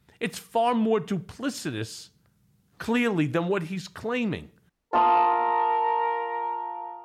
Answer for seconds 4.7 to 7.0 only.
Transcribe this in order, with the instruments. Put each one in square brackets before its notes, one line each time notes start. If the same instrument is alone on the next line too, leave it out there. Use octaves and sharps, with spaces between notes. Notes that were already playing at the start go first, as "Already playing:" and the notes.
[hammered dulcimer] F4 [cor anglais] A#4 [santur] A5 D#6 E6